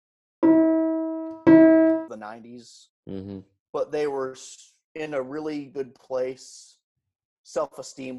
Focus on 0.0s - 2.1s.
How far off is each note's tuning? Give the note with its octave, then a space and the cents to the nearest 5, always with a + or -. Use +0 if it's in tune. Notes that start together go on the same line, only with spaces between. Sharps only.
E4 -40
E4 -40